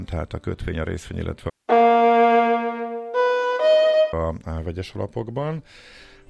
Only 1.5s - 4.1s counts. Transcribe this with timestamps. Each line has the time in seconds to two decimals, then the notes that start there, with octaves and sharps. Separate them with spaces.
1.69 A#3
3.15 B4
3.62 D#5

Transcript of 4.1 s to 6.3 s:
a, a vegyes alapokban.